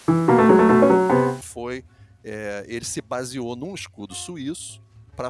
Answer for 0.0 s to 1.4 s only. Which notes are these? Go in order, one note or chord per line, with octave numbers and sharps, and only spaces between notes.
E3
B2 A#3
A3
F#3 G#3
A3
B2 A3
C#4
F#3
C3 B3